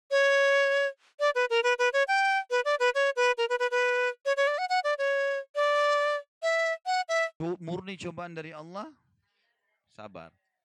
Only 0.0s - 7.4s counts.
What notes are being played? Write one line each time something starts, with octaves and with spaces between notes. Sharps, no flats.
C#5
D5
B4
A#4
B4
B4
C#5
G5
B4
D5
B4
C#5
B4
A#4
B4
B4
B4
C#5
C#5
D5
F#5
F#5
D5
C#5
D5
E5
F#5
E5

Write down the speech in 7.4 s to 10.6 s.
murni cobaan dari Allah, sabar